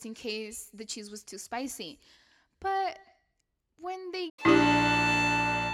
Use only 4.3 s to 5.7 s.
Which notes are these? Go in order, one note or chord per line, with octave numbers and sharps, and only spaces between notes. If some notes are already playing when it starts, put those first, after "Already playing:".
A#1 D4 E4 G4 A5